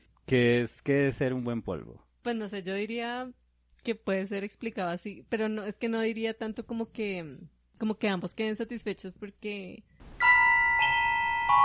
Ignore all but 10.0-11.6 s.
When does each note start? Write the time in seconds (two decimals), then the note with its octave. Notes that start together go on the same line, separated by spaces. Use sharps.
10.20 A#5 B5 F6 B6
10.79 A5 A#5 D#7 E7 G7
11.49 G#5 B5 C#6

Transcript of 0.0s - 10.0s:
¿qué es, qué es ser un buen polvo? Pues no sé, yo diría que puede ser explicado así, pero no, es que no diría tanto como que, como que ambos queden satisfechos porque,